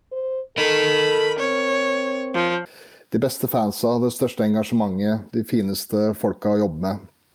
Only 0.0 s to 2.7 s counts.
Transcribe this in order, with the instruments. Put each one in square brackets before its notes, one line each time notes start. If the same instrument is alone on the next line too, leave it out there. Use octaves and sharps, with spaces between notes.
[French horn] C5
[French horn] A4 [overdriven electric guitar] A#4 D#5 [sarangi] B5
[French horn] C4 [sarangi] C#5
[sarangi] F3